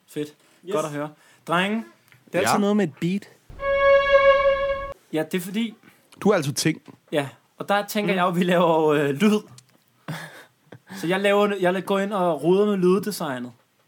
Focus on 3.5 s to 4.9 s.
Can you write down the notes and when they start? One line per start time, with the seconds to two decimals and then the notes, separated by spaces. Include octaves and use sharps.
3.62 C#5